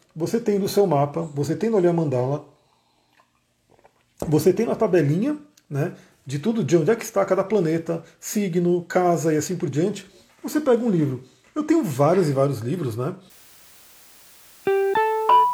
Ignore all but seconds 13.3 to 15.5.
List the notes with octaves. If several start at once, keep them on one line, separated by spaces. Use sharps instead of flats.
G4
A4 A5
B5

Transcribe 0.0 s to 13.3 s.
você tem no seu mapa, você tem no Olhar Mandala, você tem na tabelinha né, de tudo, de onde é que está cada planeta, signo, casa e assim por diante. Você pega um livro. Eu tenho vários e vários livros, né?